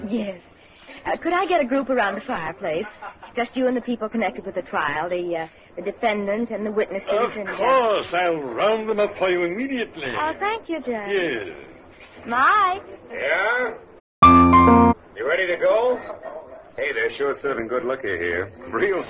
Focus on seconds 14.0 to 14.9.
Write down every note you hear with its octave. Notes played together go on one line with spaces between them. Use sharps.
F2 D6
C6
A#3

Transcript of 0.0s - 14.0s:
Yes. Uh, could I get a group around the fireplace? Just you and the people connected with the trial, the uh, the defendant and the witnesses. Of and, uh, course, I'll round them up for you immediately. Oh, thank you, Judge. Yes. Mike. Yeah?